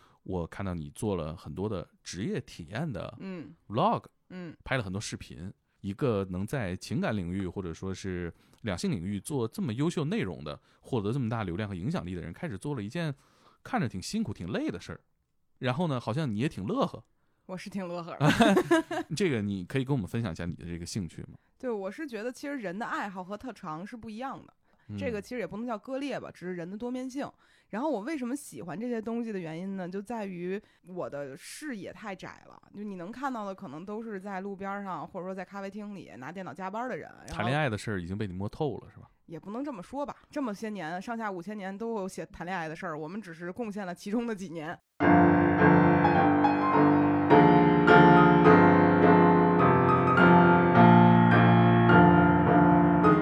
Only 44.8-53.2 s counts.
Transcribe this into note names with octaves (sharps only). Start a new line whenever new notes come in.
G1 F2 D3 F5
G1 F2 D3
G#5
G1 G2 D3 G5
G#5
C6
G1 G2 D3 A#5
D#2 D3 F3 G#3 A#5
D#2 D3 F3 G#3 F6
D#6
G1 G2 F3 G#3 C4 D#6
G1 G2 F3 G#3 C4
G1 F2 C3 F3 D#6
D#6
D#6
G1 F2 C3 F3 F6
A#1 A#2 F3
A#1 A#2 F3 G6
F1 D#2 D3 F3 F6
F1 D#2 D3 F3
D#3 G#3 D#6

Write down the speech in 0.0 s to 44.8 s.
我看到你做了很多的职业体验的嗯 vlog，嗯拍了很多视频。一个能在情感领域或者说是两性领域做这么优秀内容的，获得这么大流量和影响力的人，开始做了一件看着挺辛苦、挺累的事儿。然后呢，好像你也挺乐呵。我是挺乐呵的。这个你可以跟我们分享一下你的这个兴趣吗？对，我是觉得其实人的爱好和特长是不一样的。嗯这个其实也不能叫割裂吧，只是人的多面性。然后我为什么喜欢这些东西的原因呢，就在于我的视野太窄了，就你能看到的可能都是在路边上或者说在咖啡厅里拿电脑加班的人。谈恋爱的事儿已经被你摸透了，是吧？也不能这么说吧，这么些年上下五千年都有写谈恋爱的事儿，我们只是贡献了其中的几年。